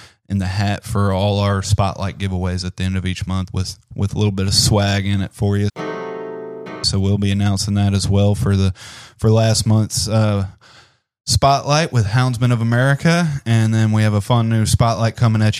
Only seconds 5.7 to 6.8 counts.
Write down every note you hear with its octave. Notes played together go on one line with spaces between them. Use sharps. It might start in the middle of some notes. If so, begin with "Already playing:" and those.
C3 F#3 A3 D#4
C3 F#3 A3 D#4